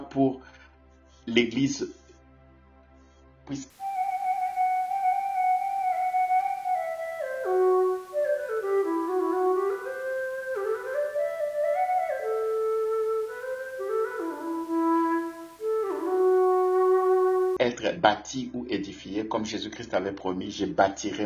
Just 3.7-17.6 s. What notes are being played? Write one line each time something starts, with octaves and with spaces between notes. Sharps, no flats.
G5
F#5
G5
F#5
G5
F#5
G5
F#5
G5
F#5
G5
F#5
G5
F#5
G5
F#5
E5
F#5
F#5
F#5
G5
F#5
E5
E5
C5
F#4
D5
C5
B4
A4
G4
E4
F#4
E4
F#4
G4
B4
C5
G4
A4
B4
C5
D5
E5
D5
D5
E5
F#5
F#5
E5
C5
A4
B4
C5
C5
G4
A4
B4
E4
D4
E4
E4
A4
G4
D4
E4
F#4